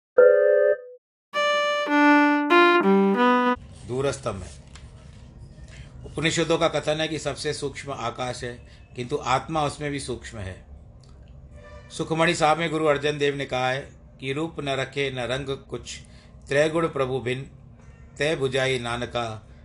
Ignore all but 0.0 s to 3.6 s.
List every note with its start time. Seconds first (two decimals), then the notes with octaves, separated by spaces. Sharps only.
0.18 G#4 B4 C5 D5
1.35 D5
1.89 D4
2.50 F4
2.83 G3
3.17 B3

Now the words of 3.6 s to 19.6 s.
दूरस्तम है। उपनिषदों का कथन है कि सबसे सूक्ष्म आकाश है किंतु आत्मा उसमें भी सूक्ष्म है। सुखमणि साहब में गुरु अर्जन देव ने कहा है कि रूप न रखे न रंग कुछ, त्रैगुण प्रभु भिन्न तय बुझाई नानका,